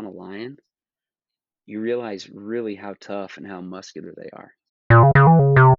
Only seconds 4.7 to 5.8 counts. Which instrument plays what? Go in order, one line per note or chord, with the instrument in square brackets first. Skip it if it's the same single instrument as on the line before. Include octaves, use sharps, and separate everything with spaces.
[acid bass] A#2
C#3
C#3
E3
C#3
C3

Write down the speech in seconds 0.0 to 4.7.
a lion, you realize really how tough and how muscular they are.